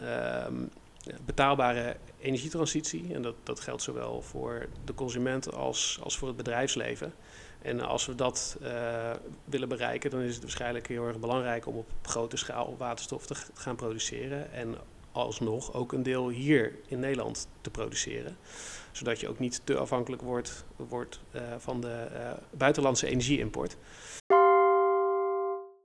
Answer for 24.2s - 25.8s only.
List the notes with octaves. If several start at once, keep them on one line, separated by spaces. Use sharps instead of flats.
G4 F5 C6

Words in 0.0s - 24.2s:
Uh, betaalbare energietransitie. En dat, dat geldt zowel voor de consument als, als voor het bedrijfsleven. En als we dat uh, willen bereiken, dan is het waarschijnlijk heel erg belangrijk om op grote schaal waterstof te gaan produceren. En alsnog ook een deel hier in Nederland te produceren. Zodat je ook niet te afhankelijk wordt, wordt uh, van de uh, buitenlandse energieimport.